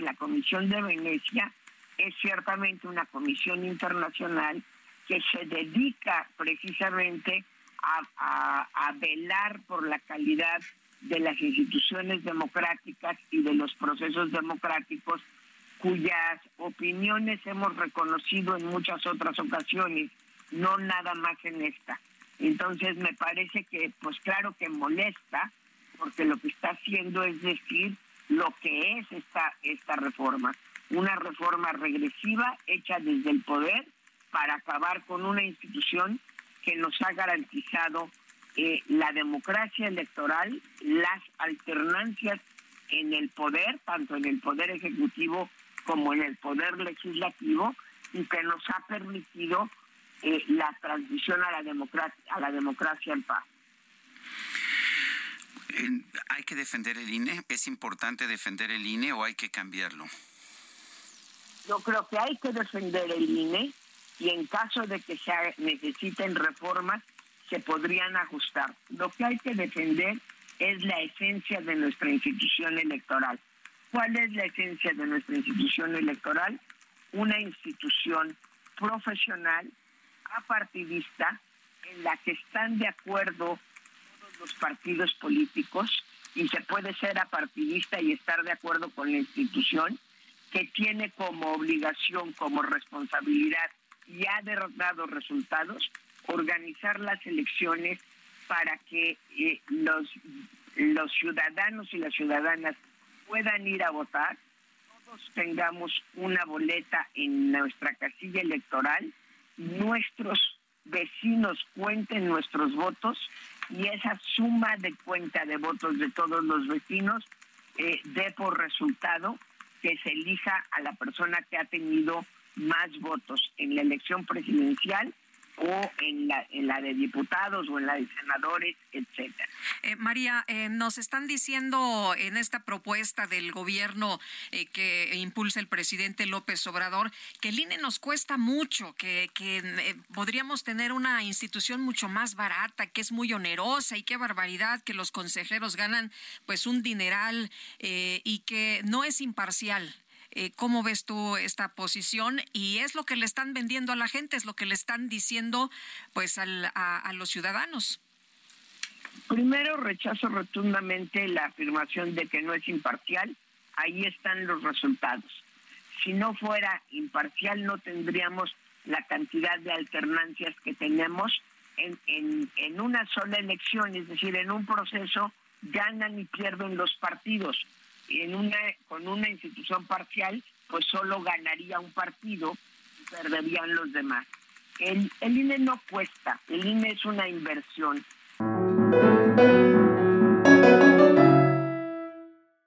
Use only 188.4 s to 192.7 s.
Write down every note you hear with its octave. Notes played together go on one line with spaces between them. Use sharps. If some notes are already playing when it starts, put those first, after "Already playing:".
Already playing: A2
F#3
A2
B4
A2 A3 A4
A2
B3 B4
F#3
A2
F#3
A2
F#3 C#4 C#5
B3 B4
F#3
C#4 C#5
F#3
D4 D5
C#3 E4 E5